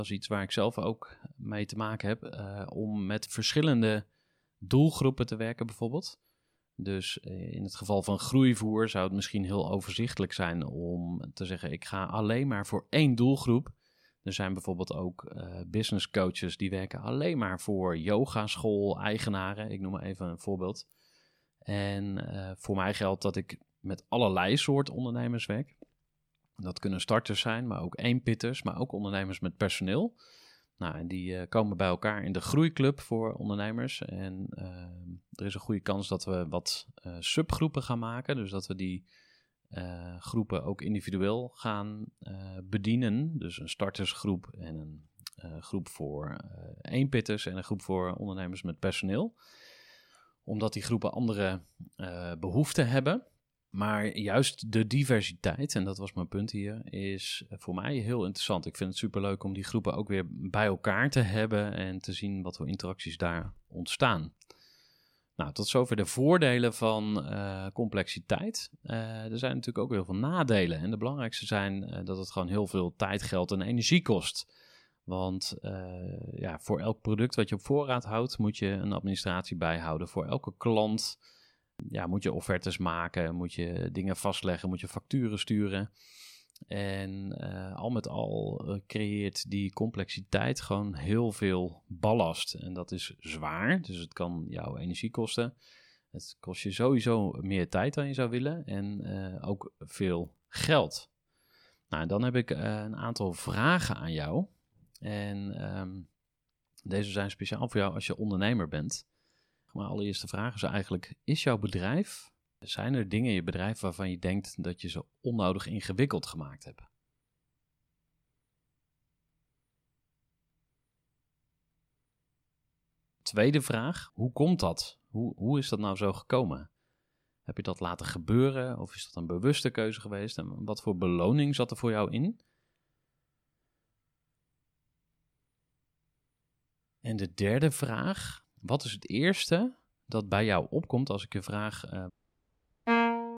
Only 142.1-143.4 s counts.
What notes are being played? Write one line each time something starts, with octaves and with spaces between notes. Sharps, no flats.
A#3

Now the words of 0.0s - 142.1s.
is iets waar ik zelf ook mee te maken heb, uh, om met verschillende doelgroepen te werken bijvoorbeeld. Dus uh, in het geval van groeivoer zou het misschien heel overzichtelijk zijn om te zeggen: ik ga alleen maar voor één doelgroep. Er zijn bijvoorbeeld ook uh, business coaches die werken alleen maar voor yogaschool-eigenaren. Ik noem maar even een voorbeeld. En voor mij geldt dat ik met allerlei soort ondernemers werk. Dat kunnen starters zijn, maar ook eenpitters, maar ook ondernemers met personeel. Nou, en die uh, komen bij elkaar in de groeiclub voor ondernemers. En uh, er is een goede kans dat we wat uh, subgroepen gaan maken. Dus dat we die groepen ook individueel gaan bedienen. Dus een startersgroep en een groep voor eenpitters en een groep voor ondernemers met personeel. Omdat die groepen andere behoeften hebben. Maar juist de diversiteit, en dat was mijn punt hier, is voor mij heel interessant. Ik vind het superleuk om die groepen ook weer bij elkaar te hebben en te zien wat voor interacties daar ontstaan. Nou, tot zover de voordelen van uh, complexiteit. Uh, er zijn natuurlijk ook heel veel nadelen. En de belangrijkste zijn uh, dat het gewoon heel veel tijd, geld en energie kost. Want ja, voor elk product wat je op voorraad houdt, moet je een administratie bijhouden. Voor elke klant ja, moet je offertes maken, moet je dingen vastleggen, moet je facturen sturen. En uh, al met al uh, creëert die complexiteit gewoon heel veel ballast. En dat is zwaar, dus het kan jouw energie kosten. Het kost je sowieso meer tijd dan je zou willen en uh, ook veel geld. Nou, dan heb ik een aantal vragen aan jou. En um, deze zijn speciaal voor jou als je ondernemer bent. Mijn allereerste vraag is eigenlijk: is jouw bedrijf, zijn er dingen in je bedrijf waarvan je denkt dat je ze onnodig ingewikkeld gemaakt hebt? Tweede vraag: hoe komt dat? Hoe, hoe is dat nou zo gekomen? Heb je dat laten gebeuren of is dat een bewuste keuze geweest? En wat voor beloning zat er voor jou in? En de derde vraag: wat is het eerste dat bij jou opkomt als ik je vraag uh,